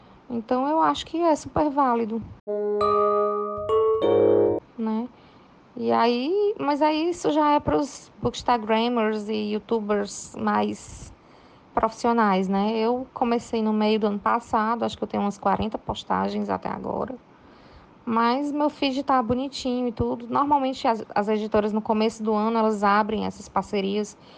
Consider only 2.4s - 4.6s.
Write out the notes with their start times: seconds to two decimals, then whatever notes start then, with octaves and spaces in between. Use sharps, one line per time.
2.48 G#3
2.81 D#5 D6 D#6
3.69 A4 C#6
4.02 G#2 F4 A#4 C#5